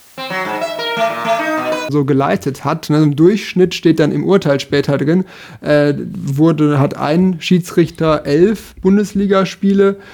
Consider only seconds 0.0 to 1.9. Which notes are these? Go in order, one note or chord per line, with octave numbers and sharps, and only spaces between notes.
C4
F#3
G#2
E5
A#4
A3
A#2
A3
D#4
B2
B4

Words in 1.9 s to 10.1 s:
so geleitet hat. Ne, Im Durchschnitt steht dann im Urteil später drin, äh, wurde, hat ein Schiedsrichter Schiedsrichter elf Bundesligaspiele